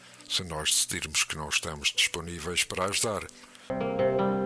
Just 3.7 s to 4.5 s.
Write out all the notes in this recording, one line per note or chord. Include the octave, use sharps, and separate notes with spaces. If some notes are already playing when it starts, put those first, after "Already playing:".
Already playing: C3 G3
A#3
C3
G3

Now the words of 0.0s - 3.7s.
se nós decidirmos que não estamos disponíveis para ajudar,